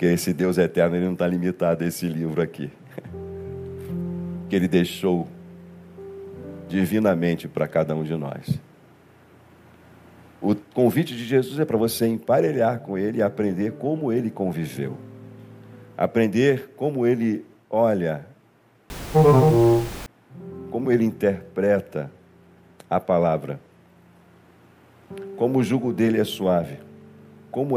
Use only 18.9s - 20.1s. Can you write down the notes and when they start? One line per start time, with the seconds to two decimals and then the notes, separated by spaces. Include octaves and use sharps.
19.14 D#3
19.23 D3
19.32 C3
19.41 D#3
19.50 A#2